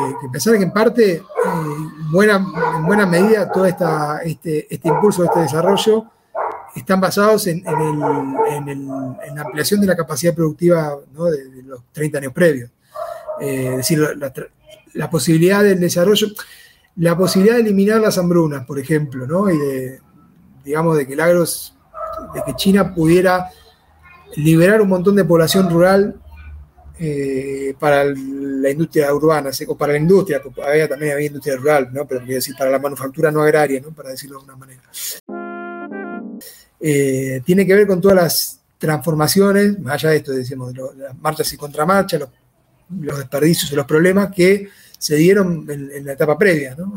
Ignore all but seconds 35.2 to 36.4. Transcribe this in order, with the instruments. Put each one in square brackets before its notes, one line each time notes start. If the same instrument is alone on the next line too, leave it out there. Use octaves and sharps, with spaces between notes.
[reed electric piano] G#3 C4 [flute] F4
[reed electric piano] D4
[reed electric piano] G#3 C4 [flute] G4
[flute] F4
[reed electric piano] G3 A#3